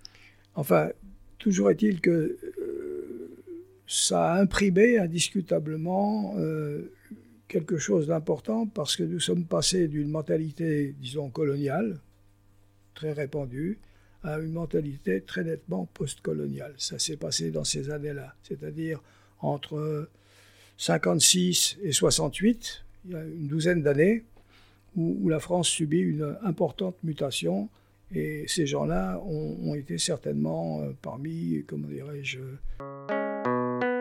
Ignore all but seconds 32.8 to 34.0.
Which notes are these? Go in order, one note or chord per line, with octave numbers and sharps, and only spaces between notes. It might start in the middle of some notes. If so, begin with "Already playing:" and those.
Already playing: C#3
G#3 C#4
B2
B3